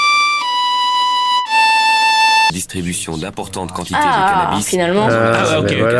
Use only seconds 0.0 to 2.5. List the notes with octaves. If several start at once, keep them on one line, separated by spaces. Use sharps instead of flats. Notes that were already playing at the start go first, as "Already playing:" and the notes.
Already playing: D6
B5
A5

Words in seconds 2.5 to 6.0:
distribution d'importantes quantités de Ah, cannabis. finalement. Ah, ok, ben voilà.